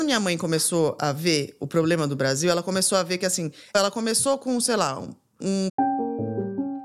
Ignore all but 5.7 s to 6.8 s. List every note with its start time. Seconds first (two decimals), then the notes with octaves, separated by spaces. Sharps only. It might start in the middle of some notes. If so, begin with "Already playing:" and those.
5.78 C#4 G5
5.99 A#3
6.18 A2
6.37 G3
6.58 C#4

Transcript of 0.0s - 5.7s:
minha mãe começou a ver o problema do Brasil, ela começou a ver que assim, ela começou com, sei lá, um